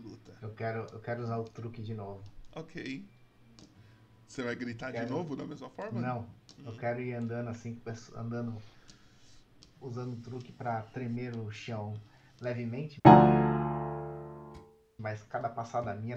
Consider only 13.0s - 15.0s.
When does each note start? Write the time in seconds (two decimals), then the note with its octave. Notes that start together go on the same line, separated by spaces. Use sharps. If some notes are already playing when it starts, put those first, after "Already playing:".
13.05 D2 F3 A3 F#5 G#5 A#5